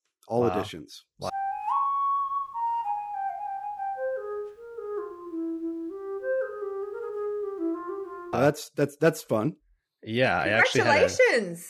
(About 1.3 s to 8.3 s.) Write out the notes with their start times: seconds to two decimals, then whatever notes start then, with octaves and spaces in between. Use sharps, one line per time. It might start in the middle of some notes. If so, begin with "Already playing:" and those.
1.31 G5
1.51 G#5
1.72 C#6
2.54 A#5
2.84 G#5
3.14 G5
3.30 F5
3.38 G#5
3.46 G5
3.61 G#5
3.77 G5
3.97 C5
4.17 G#4
4.57 A#4
4.78 G#4
4.98 F4
5.30 E4
5.60 E4
5.90 G4
6.21 C5
6.42 G#4
6.62 G4
6.83 G#4
6.93 A#4
7.01 G#4
7.12 G#4
7.43 G4
7.58 E4
7.74 F4
7.89 G4
8.05 F4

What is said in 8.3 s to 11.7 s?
So that's that's that's fun. Yeah, I actually had a, Congratulations.